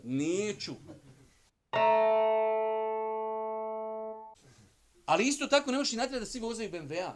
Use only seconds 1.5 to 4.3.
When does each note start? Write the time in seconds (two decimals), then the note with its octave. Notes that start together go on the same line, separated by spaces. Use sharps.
1.73 A3 A#5